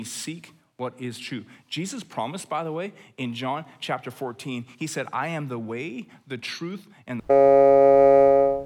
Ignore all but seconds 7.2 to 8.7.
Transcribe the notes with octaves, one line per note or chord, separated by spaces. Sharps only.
C#3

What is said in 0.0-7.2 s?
we seek what is true? Jesus promised, by the way, in John chapter 14, he said, I am the way, the truth, and